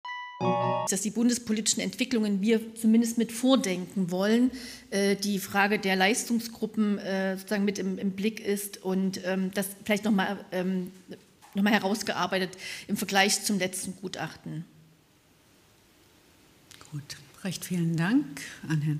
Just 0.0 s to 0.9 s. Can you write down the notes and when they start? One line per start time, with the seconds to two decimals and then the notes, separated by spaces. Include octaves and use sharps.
0.05 B5 B6
0.41 B2 F3 F#3 D5 G#5 A#5 C#6
0.61 D#5 A5 A#5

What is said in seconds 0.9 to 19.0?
dass die bundespolitischen Entwicklungen wir zumindest mit vordenken wollen. Äh, die Frage der Leistungsgruppen äh, sozusagen mit im, im Blick ist und ähm, das vielleicht nochmal ähm, noch herausgearbeitet im Vergleich zum letzten Gutachten. Gut. Recht vielen Dank an Herrn